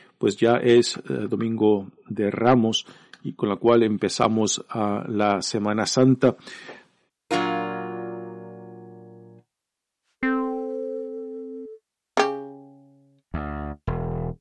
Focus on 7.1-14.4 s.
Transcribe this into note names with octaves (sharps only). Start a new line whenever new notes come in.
A#2 F#3 D4 F4 A#4
C4 A4
C#3 G4
D2
E1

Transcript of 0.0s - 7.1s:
pues ya es eh, domingo de Ramos y con la cual empezamos la Semana Santa.